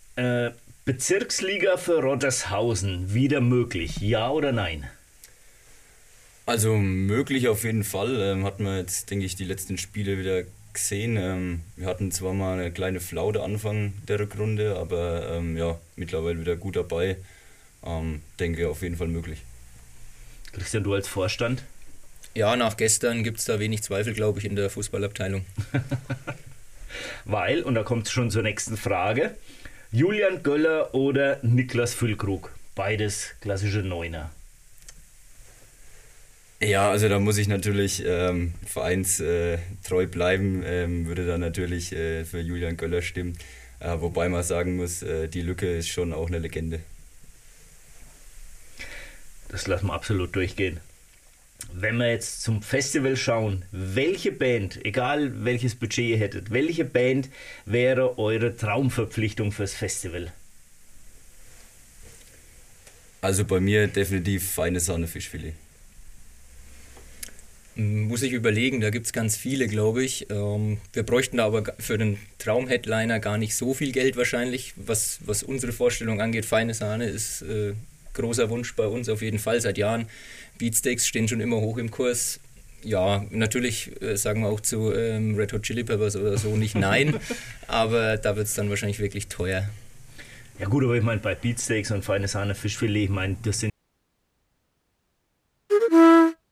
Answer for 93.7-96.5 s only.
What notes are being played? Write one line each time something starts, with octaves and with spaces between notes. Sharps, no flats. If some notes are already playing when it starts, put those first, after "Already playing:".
G#4
A#4
E4